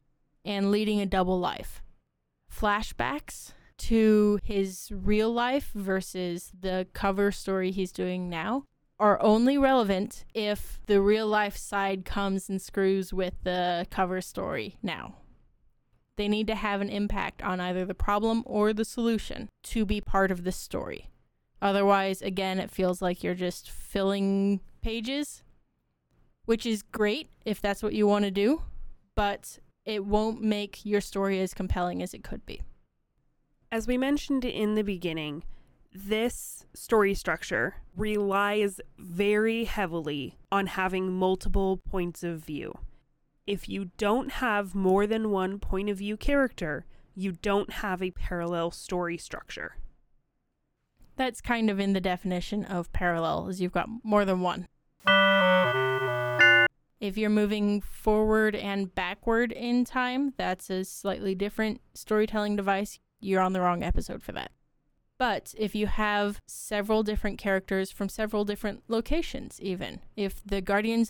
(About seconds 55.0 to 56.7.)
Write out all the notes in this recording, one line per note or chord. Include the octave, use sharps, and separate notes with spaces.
G3 D6 F#6 B6 E7 G7
F#3
B2
C3
C3
B2
A#2 F#6 A6 C7 F7